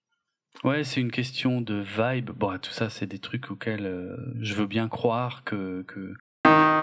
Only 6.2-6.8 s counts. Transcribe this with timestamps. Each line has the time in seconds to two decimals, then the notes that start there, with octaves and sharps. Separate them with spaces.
6.45 D#3